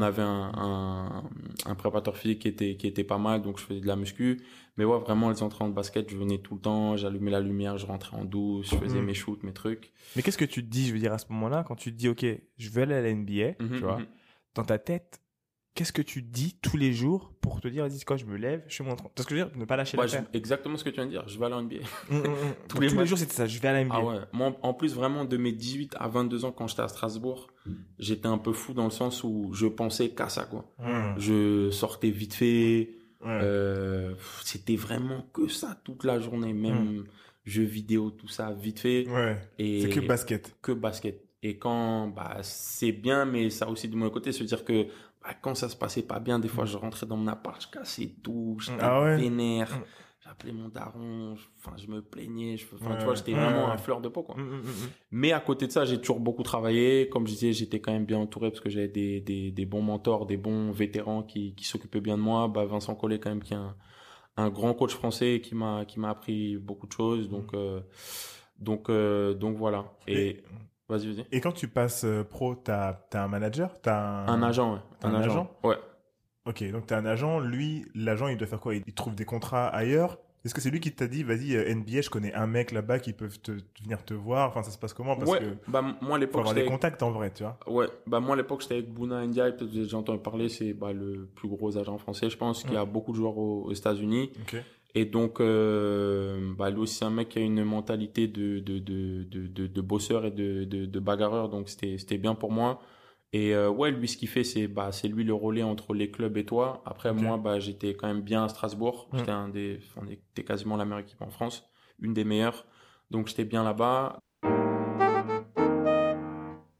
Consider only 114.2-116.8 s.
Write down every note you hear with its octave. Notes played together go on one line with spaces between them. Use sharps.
A2 G3 A#3 D#4
G4
A4
G4
A4
F2 D#3 A#3 D#4 A4
D#5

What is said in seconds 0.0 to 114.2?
on avait un, un, un préparateur physique qui était qui était pas mal, donc je faisais de la muscu. Mais ouais, vraiment les entraînements de basket, je venais tout le temps, j'allumais la lumière, je rentrais en douce, je faisais Mhm. mes shoots, mes trucs. Mais qu'est-ce que tu te dis, je veux dire, à ce moment-là, quand tu te dis, OK, je veux aller à la NBA, Mhm, tu vois, mhm. dans ta tête, qu'est-ce que tu dis tous les jours pour te dire, vas-y, c'est quoi, je me lève, je fais mon entraînement. Parce que je veux dire, ne pas lâcher Ouais, je- exactement ce que tu viens de dire. Je vais aller en NBA. Hum, hum, hum. Tous tous les les, matchs. jours, c'était ça, je vais à la NBA. Ah ouais. Moi, en plus, vraiment, de mes 18 à 22 ans, quand j'étais à Strasbourg, j'étais un peu fou dans le sens où je pensais qu'à ça, quoi. Je sortais vite fait. ouais. Euh, c'était vraiment que ça toute la journée, même jeux vidéo, tout ça, vite fait. ouais. Et C'est que basket. que basket. Et quand bah c'est bien, mais ça aussi de mon côté, se dire que bah, quand ça se passait pas bien, des fois je rentrais dans mon appart, je cassais tout, j'étais Ah ouais? vénère, Mm. j'appelais mon daron, je- enfin je me plaignais, je, enfin Ouais, tu vois, j'étais vraiment un fleur de peau quoi. Hum, hum. Mais à côté de ça, j'ai toujours beaucoup travaillé. Comme je disais, j'étais quand même bien entouré parce que j'avais des, des, des bons mentors, des bons vétérans qui, qui s'occupaient bien de moi. Bah, Vincent Collet, quand même, qui est un, un grand coach français qui m'a, qui m'a appris beaucoup de choses. Donc, euh, donc, euh, donc voilà. Et, vas-y, vas-y. et quand tu passes euh, pro, t'as, t'as un manager? T'as un, Un agent, ouais. T'as un agent Ouais. Ok, donc t'as un agent, lui, l'agent, il doit faire quoi? Il, trouve des contrats ailleurs? Est-ce que c'est lui qui t'a dit, vas-y, euh, NBA, je connais un mec là-bas qui peut te, venir te voir? Enfin, ça se passe comment? Parce ouais. que Bah, moi, à faut l'époque, avoir des contacts en vrai, tu vois. ouais. Bah, moi, à l'époque, j'étais avec Bouna India. Peut-être que déjà entendu parler. C'est, bah, le plus gros agent français, je pense, qui a beaucoup de joueurs aux, aux États-Unis. Ok. Et donc, euh, bah, lui aussi, c'est un mec qui a une mentalité de de de de de, de bosseur et de de, de bagarreur. Donc, c'était c'était bien pour moi. Et euh, ouais, lui, ce qu'il fait, c'est bah c'est lui le relais entre les clubs et toi. Après, moi, bah j'étais quand même bien à Strasbourg. Mm. J'étais un des, on était quasiment la meilleure équipe en France, une des meilleures. Donc j'étais bien là-bas.